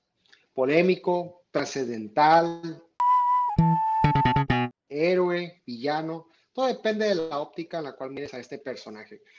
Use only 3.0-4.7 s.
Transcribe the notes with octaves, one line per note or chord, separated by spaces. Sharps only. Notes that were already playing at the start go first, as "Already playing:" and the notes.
Already playing: B5
G#5
E3 A5
D3
C#3
B2
C#3
B2 G#5